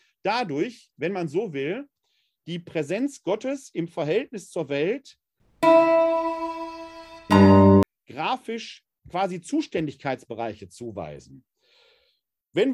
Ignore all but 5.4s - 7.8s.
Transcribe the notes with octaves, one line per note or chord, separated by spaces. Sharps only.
E4
G2 G#3 A#5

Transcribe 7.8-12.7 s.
grafisch quasi Zuständigkeitsbereiche zuweisen. Wenn